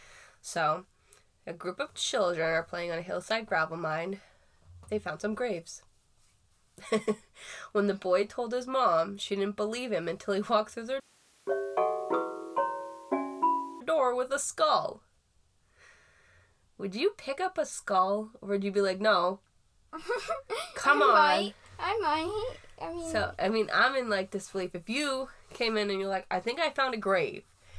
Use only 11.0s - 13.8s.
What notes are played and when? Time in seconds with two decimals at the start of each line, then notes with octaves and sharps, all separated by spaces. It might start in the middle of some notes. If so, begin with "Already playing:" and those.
11.47 G4 C#5 E5
11.77 F#4 A4 D#5 F#5 G#5 C#6
12.10 E4 F#4 G#4 B4 C#6 D#6
12.56 C#5 A#5 C6
13.11 C#4 F#4 D5 E5 G#5
13.42 E4 B5